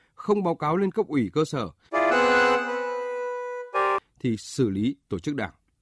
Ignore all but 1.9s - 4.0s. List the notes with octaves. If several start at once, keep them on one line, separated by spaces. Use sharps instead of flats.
E4 F4 G#4 D5
B3 C4 G#4 F#5 E6 F#6
B4
G4 A#4 C5 D5 G#5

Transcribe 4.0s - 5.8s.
thì xử lý tổ chức đảng.